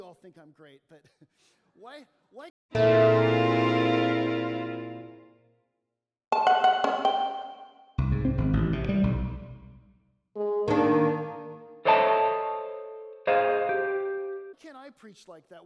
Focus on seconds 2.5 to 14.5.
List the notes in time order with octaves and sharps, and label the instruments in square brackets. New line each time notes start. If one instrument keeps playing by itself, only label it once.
[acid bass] A#2 [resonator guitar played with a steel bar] A3 [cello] C4 F4 [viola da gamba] E4 G#4 A#4
[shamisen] A5
F#5
F#5
C#4
G5
[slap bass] C2
G#2
C4
G#1
A1
C3
G3
B1
[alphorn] G#3
[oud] D#3 D4 [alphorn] A#3
[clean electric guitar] A4 C5 C#5 D#5 E5 A5
G#4 C5 D#5 F5
G4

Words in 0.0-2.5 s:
all think I'm great, but why, why